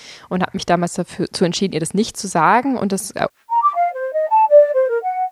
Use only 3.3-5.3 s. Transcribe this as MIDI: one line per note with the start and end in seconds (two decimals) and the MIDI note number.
3.49 3.60 82
3.62 3.73 86
3.76 3.89 77
3.94 4.11 72
4.13 4.29 75
4.29 4.44 81
4.49 4.70 74
4.74 4.89 72
4.89 4.98 70
5.03 5.24 78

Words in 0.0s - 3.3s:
und habe mich damals dafür zu entschieden, ihr das nicht zu sagen und das äh,